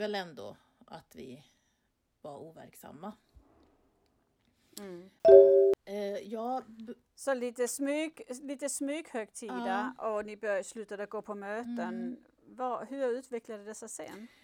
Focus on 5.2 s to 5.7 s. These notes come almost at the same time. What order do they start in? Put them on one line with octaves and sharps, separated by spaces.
E5 G4 C#5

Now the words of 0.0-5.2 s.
väl ändå att vi var overksamma. Mm.